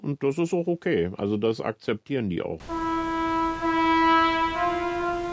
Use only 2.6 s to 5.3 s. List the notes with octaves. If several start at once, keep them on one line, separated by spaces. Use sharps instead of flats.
E4
E4
F4
F4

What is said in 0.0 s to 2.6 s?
Und das ist auch okay. Also das akzeptieren die auch.